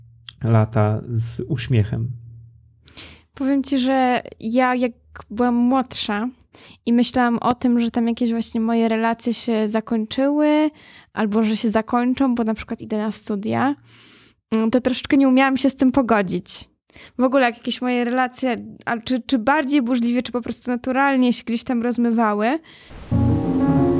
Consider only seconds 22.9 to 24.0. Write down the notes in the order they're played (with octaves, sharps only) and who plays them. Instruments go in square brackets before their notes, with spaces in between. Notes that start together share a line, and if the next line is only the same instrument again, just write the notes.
[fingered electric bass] F2 A#2 [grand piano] C#4
[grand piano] D#3
F2
C#4
[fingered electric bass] D#3
[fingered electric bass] C#3 [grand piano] F4